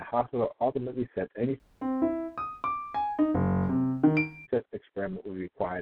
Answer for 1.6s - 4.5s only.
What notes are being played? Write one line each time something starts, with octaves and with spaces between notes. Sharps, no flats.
C4
E4
D#6
D6
G#5
D#4
F#1
C3
D#3
D7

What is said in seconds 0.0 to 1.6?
hospital ultimately said any